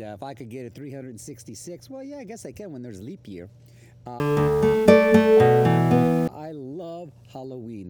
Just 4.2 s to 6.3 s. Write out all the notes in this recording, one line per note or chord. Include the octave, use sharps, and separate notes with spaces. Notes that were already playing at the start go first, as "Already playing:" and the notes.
Already playing: D3
D2
A3
A3 D5
A3
B2
E3
B3